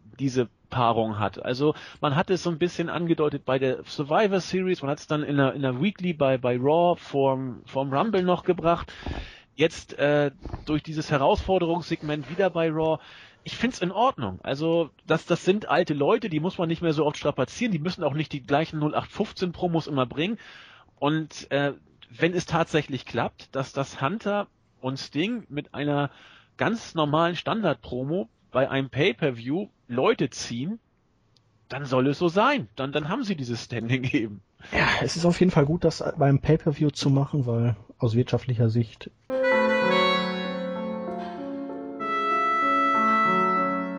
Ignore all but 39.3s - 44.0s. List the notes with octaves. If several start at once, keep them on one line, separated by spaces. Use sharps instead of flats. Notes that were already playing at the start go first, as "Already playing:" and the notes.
Already playing: C4
B4
A3
B4
F#3
C#5
F#3
C4
A3
F4
C#4
A4
G#3 E5
F4
C#4
A3
F#3
C#4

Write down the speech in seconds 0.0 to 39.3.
diese Paarung hat. Also man hat es so ein bisschen angedeutet bei der Survivor Series, man hat es dann in der, in der Weekly bei, bei Raw vorm, vorm Rumble noch gebracht. Jetzt äh, durch dieses Herausforderungssegment wieder bei Raw. Ich find's in Ordnung. Also das, das sind alte Leute, die muss man nicht mehr so oft strapazieren. Die müssen auch nicht die gleichen 0815 Promos immer bringen. Und äh, wenn es tatsächlich klappt, dass das Hunter und Sting mit einer ganz normalen Standard-Promo bei einem Pay-per-View Leute ziehen, dann soll es so sein. Dann, dann haben sie dieses Standing eben. Ja, es ist auf jeden Fall gut, das beim Pay-per-View zu machen, weil aus wirtschaftlicher Sicht,